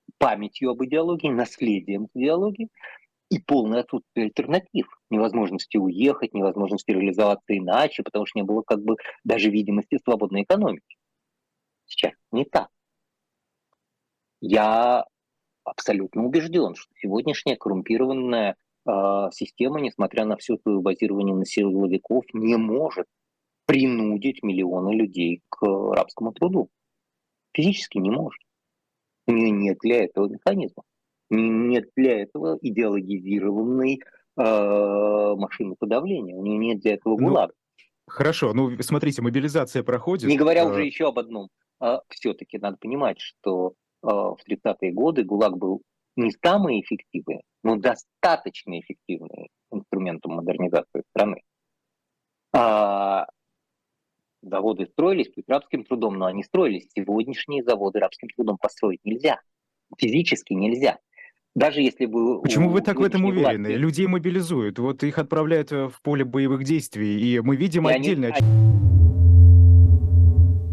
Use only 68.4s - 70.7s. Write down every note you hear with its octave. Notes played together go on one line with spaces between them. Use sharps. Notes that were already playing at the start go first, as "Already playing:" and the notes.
Already playing: A2
G2
F2
E2
F2
E2
E2
F2
E2
F2